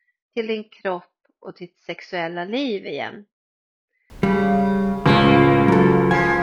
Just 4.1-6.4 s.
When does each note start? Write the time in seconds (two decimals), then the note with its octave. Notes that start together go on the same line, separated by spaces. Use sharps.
4.23 C#3 G3
5.06 C#2 A2 C#3 F3 A#3
5.68 F#3 A4
6.11 F3 G#5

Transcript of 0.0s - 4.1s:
till din kropp och till ditt sexuella liv igen.